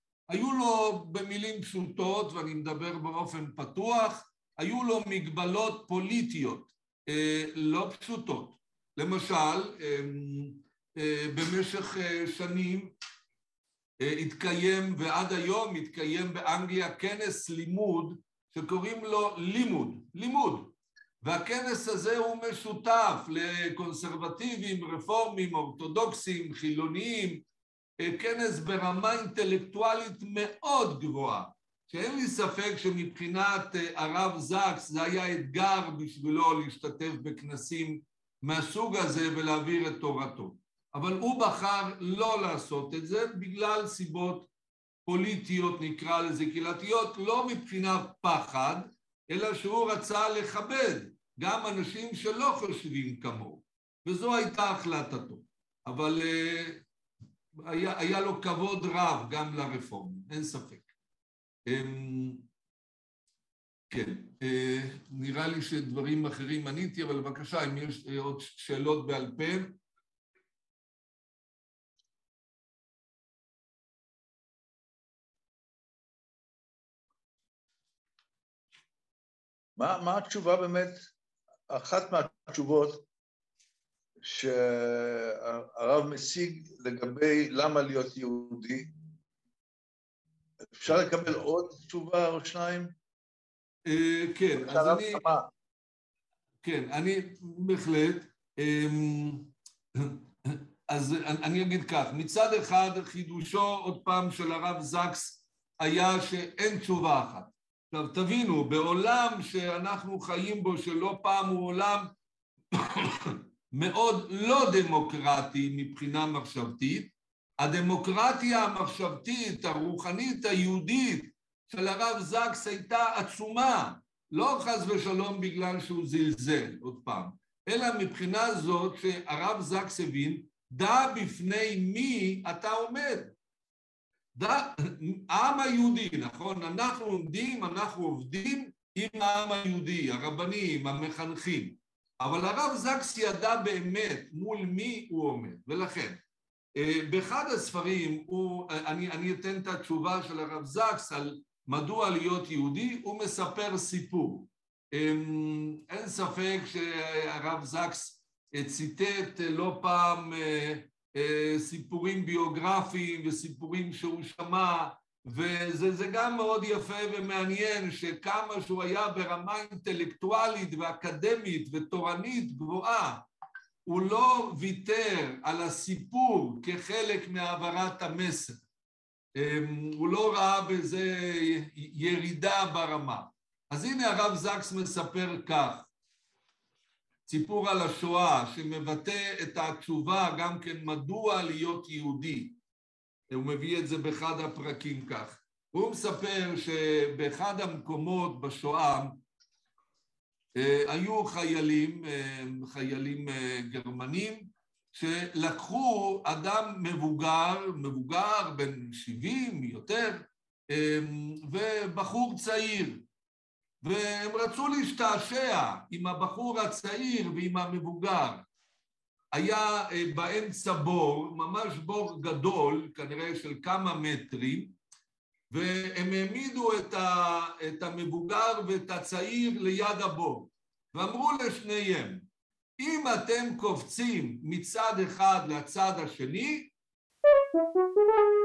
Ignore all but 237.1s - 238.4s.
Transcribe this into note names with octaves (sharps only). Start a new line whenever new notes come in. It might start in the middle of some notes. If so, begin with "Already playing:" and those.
D5
C#5
E4
F#4
G#4
A4
G#4